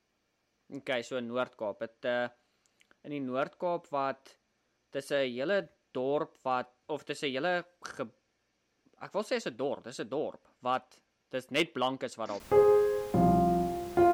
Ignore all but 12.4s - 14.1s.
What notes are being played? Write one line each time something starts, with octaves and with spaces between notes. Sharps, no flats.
G#4 C5
C2 C3 F3 F4
F4